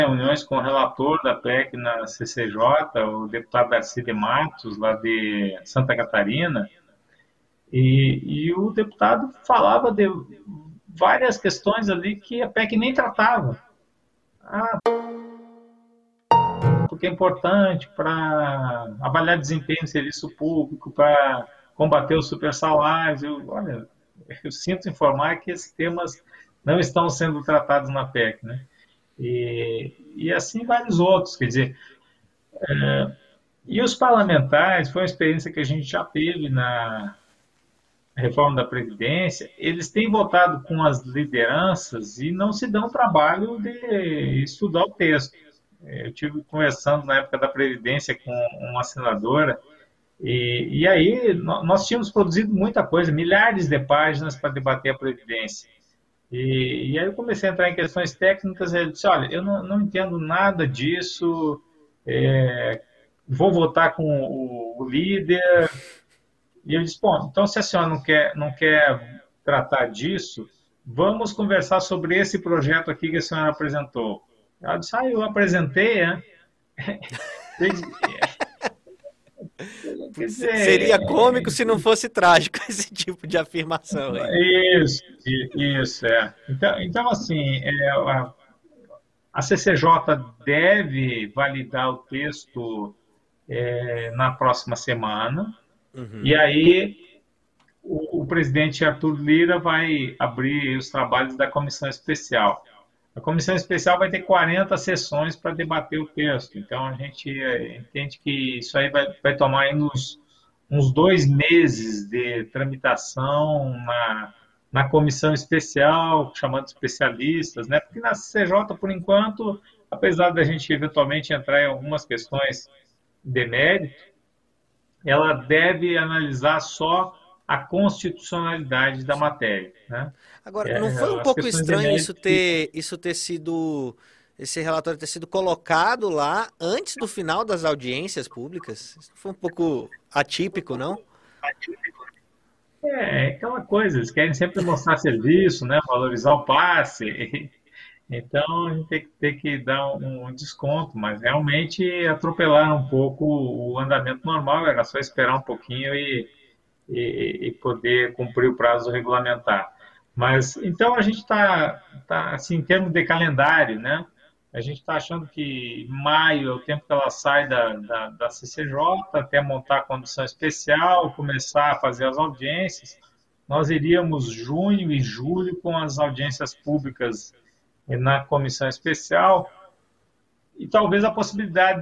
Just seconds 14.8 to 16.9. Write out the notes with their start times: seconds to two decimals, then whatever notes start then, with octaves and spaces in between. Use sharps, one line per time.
14.86 A#3
16.31 F1 A#5
16.62 A#2 C#3 E3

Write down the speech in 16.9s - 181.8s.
porque é importante para avaliar desempenho no serviço público, para combater os supersalários. Eu, olha, eu sinto informar que esses temas não estão sendo tratados na PEC, né? E, e assim vários outros, quer dizer, é, e os parlamentares, foi uma experiência que a gente já teve na, reforma da Previdência, eles têm votado com as lideranças e não se dão trabalho de estudar o texto. Eu tive conversando na época da Previdência com uma senadora, e, e aí nós tínhamos produzido muita coisa, milhares de páginas para debater a Previdência. E, e, aí eu comecei a entrar em questões técnicas, e ele disse, olha, eu não, não entendo nada disso, é, vou votar com o, o líder, e eu disse, bom, então se a senhora não quer, não quer tratar disso, vamos conversar sobre esse projeto aqui que a senhora apresentou. Ela disse, ah, eu apresentei, é? Dizer, Seria cômico se não fosse trágico esse tipo de afirmação. Aí. Isso, isso, é. Então, então assim, é, a, a CCJ deve validar o texto é, na próxima semana. Uhum. E aí o, o, presidente Arthur Lira vai abrir os trabalhos da comissão especial. A comissão especial vai ter 40 sessões para debater o texto. Então, a gente é, entende que isso aí vai, vai tomar aí uns, dois meses de tramitação na, na comissão especial, chamando especialistas, né? Porque na CCJ, por enquanto, apesar da gente eventualmente entrar em algumas questões de mérito, ela deve analisar só a constitucionalidade da matéria. Né? Agora, é, não foi um pouco estranho isso ter, isso ter sido, esse relatório ter sido colocado lá antes do final das audiências públicas? Isso foi um pouco atípico, não? Atípico. É, é aquela coisa, eles querem sempre mostrar serviço, né, valorizar o passe. Então a gente tem, que dar um, desconto, mas realmente atropelaram um pouco o andamento normal, era só esperar um pouquinho e, e, e poder cumprir o prazo regulamentar. Mas então a gente está, tá, assim, em termos de calendário, né? A gente está achando que maio é o tempo que ela sai da, da, da CCJ até montar a condição especial, começar a fazer as audiências. Nós iríamos junho e julho com as audiências públicas na comissão especial e talvez a possibilidade